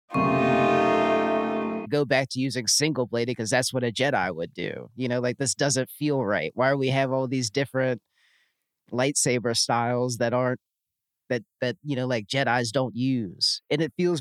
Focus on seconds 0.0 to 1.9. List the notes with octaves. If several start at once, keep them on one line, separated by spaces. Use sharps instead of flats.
F#1 C3 A3 D#4 F4 G4 C#6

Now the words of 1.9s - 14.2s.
go back to using single bladed because that's what a Jedi would do. You know, like this doesn't feel right. Why do we have all these different lightsaber styles that aren't that that you know like Jedi's don't use? And it feels